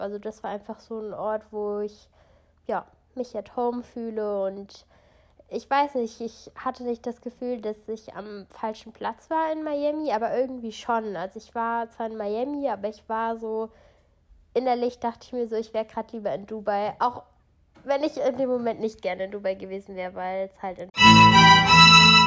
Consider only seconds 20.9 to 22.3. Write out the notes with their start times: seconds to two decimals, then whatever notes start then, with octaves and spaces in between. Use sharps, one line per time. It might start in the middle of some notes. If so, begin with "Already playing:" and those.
20.99 A1 A2 E3 A3 B5 E6
21.33 E2 E3 G3 G5 B5
21.67 E2 E3 A3 B5 E6